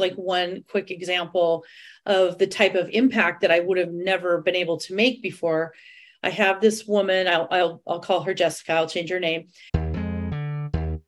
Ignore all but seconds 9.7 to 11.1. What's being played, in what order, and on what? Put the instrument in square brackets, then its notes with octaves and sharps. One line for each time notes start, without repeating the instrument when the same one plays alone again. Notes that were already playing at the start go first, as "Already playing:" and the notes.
[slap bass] D#2
F2 G#3
D3
D#2